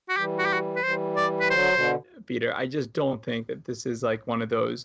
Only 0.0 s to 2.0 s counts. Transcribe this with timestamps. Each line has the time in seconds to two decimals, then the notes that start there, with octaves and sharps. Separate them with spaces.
0.09 F#4
0.17 E3 G3 G4
0.39 F#4
0.46 G4
0.53 F#4
0.76 B4
0.83 E3 G3 C5
1.16 D5
1.40 B4
1.50 D3 F#3 C5
1.72 B2 D3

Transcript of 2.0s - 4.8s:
Peter. I just don't think that this is like one of those.